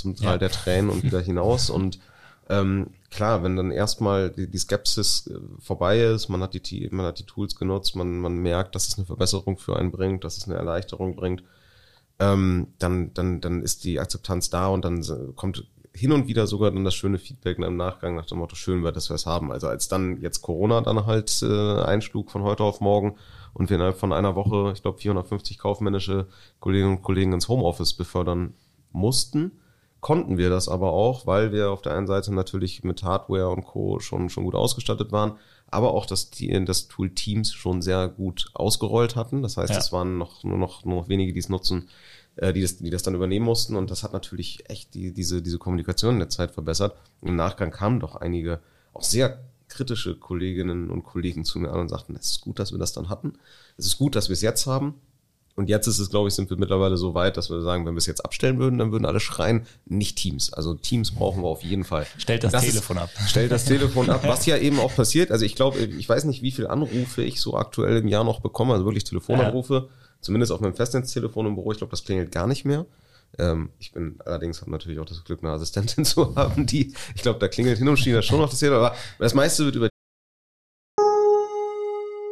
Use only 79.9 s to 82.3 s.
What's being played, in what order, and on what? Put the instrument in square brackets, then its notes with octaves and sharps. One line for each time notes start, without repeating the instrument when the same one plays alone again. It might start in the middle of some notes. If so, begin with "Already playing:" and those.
[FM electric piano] G#4